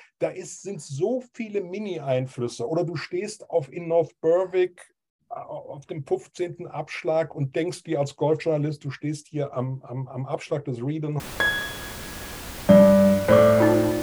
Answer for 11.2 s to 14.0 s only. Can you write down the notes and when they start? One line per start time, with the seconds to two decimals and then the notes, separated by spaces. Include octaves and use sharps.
11.40 G#6
12.69 G2 D5
13.28 A2 C5 D5 D6
13.58 D#4 F4 G5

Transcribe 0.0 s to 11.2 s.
da ist, sind so viele Mini-Einflüsse. Oder du stehst auf in North Berwick auf dem 15. Abschlag und denkst dir als Golfjournalist, du stehst hier am, am, am Abschlag des Redan